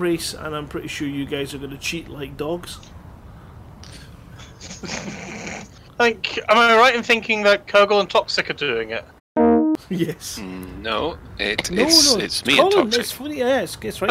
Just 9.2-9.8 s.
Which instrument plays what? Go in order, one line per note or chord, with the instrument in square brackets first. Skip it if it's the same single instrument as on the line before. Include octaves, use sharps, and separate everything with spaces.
[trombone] A#3 [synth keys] D#4